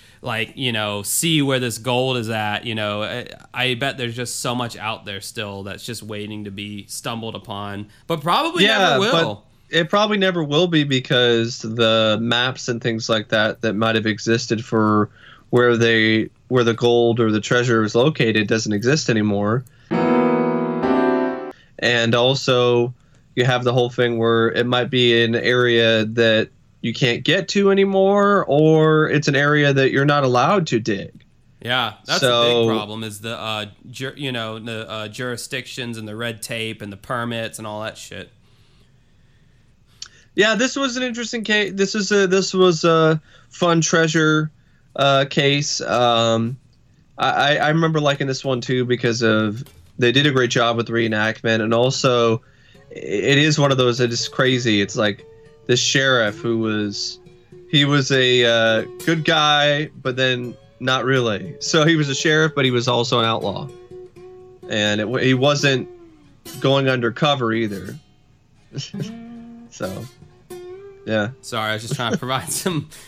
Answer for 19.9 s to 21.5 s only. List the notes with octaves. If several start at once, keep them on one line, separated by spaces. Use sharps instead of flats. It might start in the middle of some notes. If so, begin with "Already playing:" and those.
E3 F#3 A#3 B3
C4 D4 E4 F#4 G4